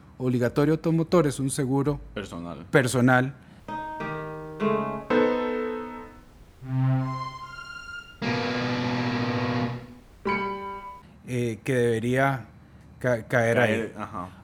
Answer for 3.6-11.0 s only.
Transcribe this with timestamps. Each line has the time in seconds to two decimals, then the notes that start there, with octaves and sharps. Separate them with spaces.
3.68 D#4
4.00 D#3 G4
4.60 C#3 G#3 A3
5.10 B3 D#4 A4 C5
6.60 C3
6.96 C6
7.39 F6
8.22 B2 A#3
10.25 G3 B5 C#7